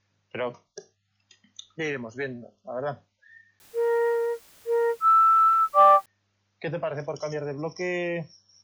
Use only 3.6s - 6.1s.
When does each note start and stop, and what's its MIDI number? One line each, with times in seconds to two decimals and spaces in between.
3.74 4.33 70
4.65 4.91 70
5.03 5.64 88
5.74 5.94 74
5.74 5.94 79
5.74 5.94 86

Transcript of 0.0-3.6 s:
Pero ya iremos viendo, la verdad.